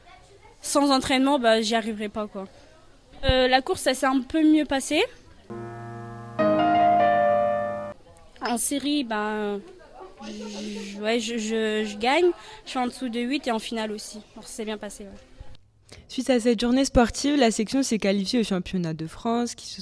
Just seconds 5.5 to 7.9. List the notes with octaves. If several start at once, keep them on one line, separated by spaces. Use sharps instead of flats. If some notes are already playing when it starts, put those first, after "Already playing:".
Already playing: A#2 G#3
G#2 D#3 G#3 D#5
F5
F5
D#5
D5